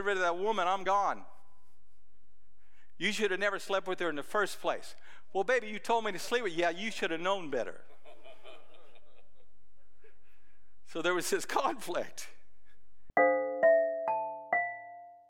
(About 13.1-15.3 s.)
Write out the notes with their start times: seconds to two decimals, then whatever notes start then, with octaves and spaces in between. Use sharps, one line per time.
13.17 D4 A4 C5 F5
13.63 E5
14.08 A5
14.53 F5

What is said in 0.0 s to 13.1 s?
rid of that woman, I'm gone. You should have never slept with her in the first place. Well, baby, you told me to sleep with you. Yeah, you should have known better. so there was this conflict.